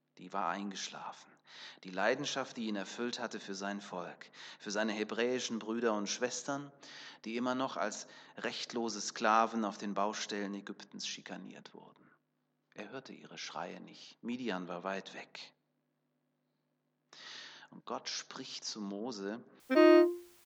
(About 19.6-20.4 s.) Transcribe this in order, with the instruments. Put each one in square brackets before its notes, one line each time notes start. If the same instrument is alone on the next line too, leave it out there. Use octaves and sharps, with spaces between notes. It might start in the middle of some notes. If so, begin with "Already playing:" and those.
[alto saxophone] C4
[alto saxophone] D#4 [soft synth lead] F4